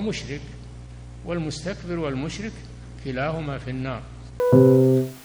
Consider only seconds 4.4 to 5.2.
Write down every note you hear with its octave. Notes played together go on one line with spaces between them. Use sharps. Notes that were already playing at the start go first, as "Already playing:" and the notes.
Already playing: B4
C3